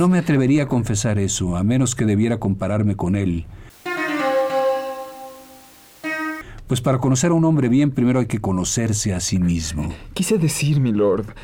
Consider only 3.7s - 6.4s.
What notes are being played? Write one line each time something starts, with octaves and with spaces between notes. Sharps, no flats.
F4
D#4
D4
C4
C4
D#4